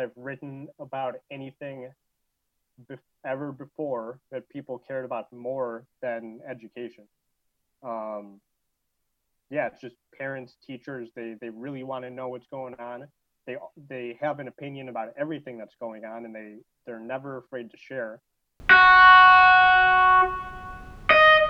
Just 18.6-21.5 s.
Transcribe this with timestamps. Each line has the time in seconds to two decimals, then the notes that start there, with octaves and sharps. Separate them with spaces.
18.71 F#4
21.10 D#5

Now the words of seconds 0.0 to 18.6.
I've written about anything be- ever before that people cared about more than education. Um, yeah, it's just parents, teachers. They they really want to know what's going on. They they have an opinion about everything that's going on, and they they're never afraid to share.